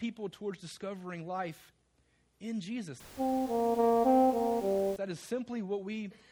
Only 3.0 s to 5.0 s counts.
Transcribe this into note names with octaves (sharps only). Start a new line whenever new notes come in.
C4
A#3
A#3
C4
A#3
G3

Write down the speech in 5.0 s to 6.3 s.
That is simply what we